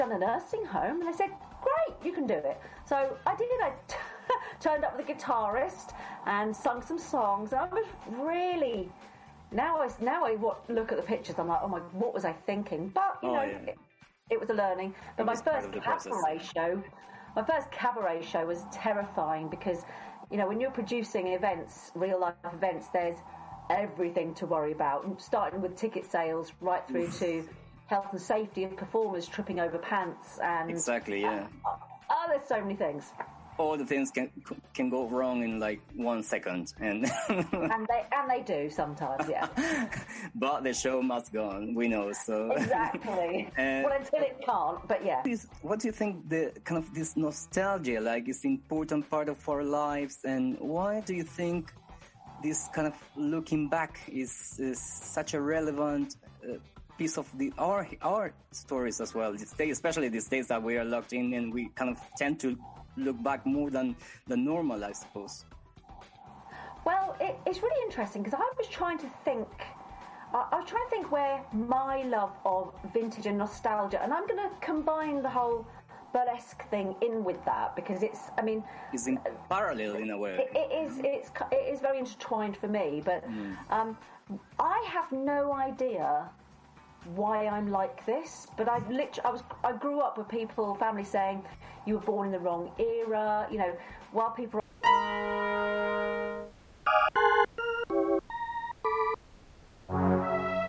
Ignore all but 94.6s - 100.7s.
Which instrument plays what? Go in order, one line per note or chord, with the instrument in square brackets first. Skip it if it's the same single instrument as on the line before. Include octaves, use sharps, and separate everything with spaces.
[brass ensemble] G#3 A#4 [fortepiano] A#5 B5
[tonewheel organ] D#5 F#5 G#5 D6 D#6 F6
G#4 A#4 G#5 A5 C6 F#6
A#4 F6
E4 G4 C#5
A#5
A4 B5 D6
[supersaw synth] F#2 C#3 F#3
E5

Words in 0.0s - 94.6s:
done a nursing home, and they said, great, you can do it. So I did. I t- I turned up with a guitarist and sung some songs, and I was really. Now I now I look at the pictures. I'm like, oh my, what was I thinking? But you Oh, know, yeah. it, it was a learning. But my first cabaret show, my first cabaret show was terrifying because, you know, when you're producing events, real life events, there's everything to worry about, starting with ticket sales right through to health and safety of performers tripping over pants and Exactly, uh, yeah. Uh, oh, there's so many things, All the things can can go wrong in like one second, and and they and they do sometimes, yeah, but the show must go on. We know so. exactly. And- well, until it can't, but yeah. What do you think the kind of this nostalgia like is important part of our lives and why do you think this kind of looking back is, is such a relevant uh, piece of the our our stories as well these days especially these days that we are locked in and we kind of tend to look back more than the normal i suppose Well, it, it's really interesting because I was trying to think. I I was trying to think where my love of vintage and nostalgia, and I'm going to combine the whole burlesque thing in with that because it's. I mean, is in parallel in a way it, it is. It's. It is very intertwined for me, but um, I have no idea why I'm like this, but I literally, I was, I grew up with people, family saying you were born in the wrong era. You know, while people